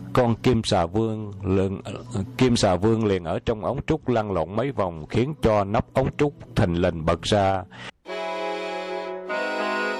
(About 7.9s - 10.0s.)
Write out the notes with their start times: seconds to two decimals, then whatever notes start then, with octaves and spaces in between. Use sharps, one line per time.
8.06 F#3 E4 G#4 C5
9.27 G#3 C4 D#4 F#4 B4 E5
9.59 G#3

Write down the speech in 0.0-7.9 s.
Con kim xà vương liền, kim xà vương liền ở trong ống trúc lăn lộn mấy vòng khiến cho nắp ống trúc thình lình bật ra.